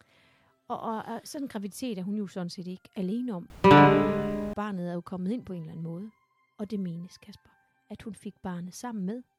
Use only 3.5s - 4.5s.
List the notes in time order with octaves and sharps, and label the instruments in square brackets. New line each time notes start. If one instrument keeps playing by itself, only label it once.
[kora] G3
D3
G#3